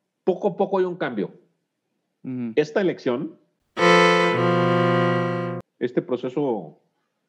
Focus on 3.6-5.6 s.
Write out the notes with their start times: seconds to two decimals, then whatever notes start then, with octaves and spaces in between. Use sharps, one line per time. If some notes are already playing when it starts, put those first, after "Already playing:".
3.78 F3 A4 B4
4.32 B2 F3